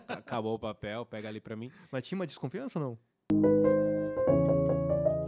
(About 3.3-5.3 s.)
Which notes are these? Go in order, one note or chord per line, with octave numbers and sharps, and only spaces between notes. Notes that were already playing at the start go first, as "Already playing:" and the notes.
Already playing: G#1 G#2 D#3
B4
C5
C5
E2 C#3 E3 C#5
C#5
C#5
D5
D#5